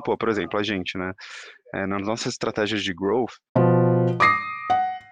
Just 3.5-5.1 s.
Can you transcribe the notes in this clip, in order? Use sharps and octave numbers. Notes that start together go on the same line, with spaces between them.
B2 F3
D6 D#6 A#6 C7
F#5